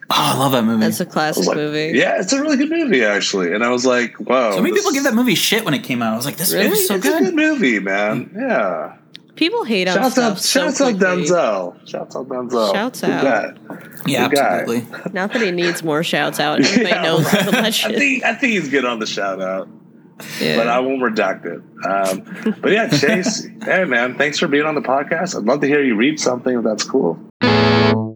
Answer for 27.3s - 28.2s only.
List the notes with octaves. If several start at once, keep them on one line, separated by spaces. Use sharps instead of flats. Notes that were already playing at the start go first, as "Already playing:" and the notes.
A2 B3 G#4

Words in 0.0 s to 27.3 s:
Oh, I love that movie. That's a classic like, movie. yeah, it's a really good movie actually. And I was like, whoa, so many people give that movie shit when it came out. I was like, this Really? movie's so it's a good. good movie, man. Mm. Yeah. People hate on Shouts stuff out, so shouts out quickly. Denzel. Shouts out Denzel. Shouts Good out. guy. Yeah, Good guy. absolutely. Not that he needs more shouts out. Everybody Yeah, knows right. I think I think he's good on the shout out. Yeah. but I won't redact it. Um, but yeah, Chase, hey man, thanks for being on the podcast. I'd love to hear you read something if that's cool.